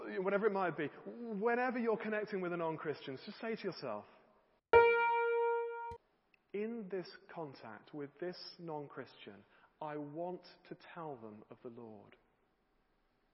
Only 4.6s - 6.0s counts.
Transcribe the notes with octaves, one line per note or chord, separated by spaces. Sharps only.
A#4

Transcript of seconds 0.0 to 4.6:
whatever it might be. Whenever you're connecting with a non-Christian, just say to yourself,